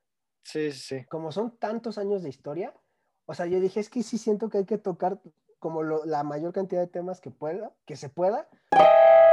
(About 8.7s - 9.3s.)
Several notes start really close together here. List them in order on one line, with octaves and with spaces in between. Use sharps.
G#5 G5 D#5 E5